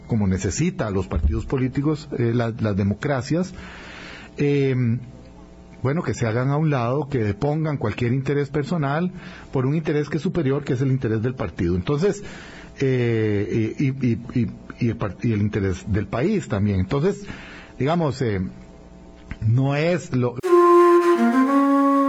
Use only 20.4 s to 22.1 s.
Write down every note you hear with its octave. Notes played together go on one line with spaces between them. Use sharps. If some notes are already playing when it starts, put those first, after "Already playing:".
F#4
F4
F4
A#3
C4
C#4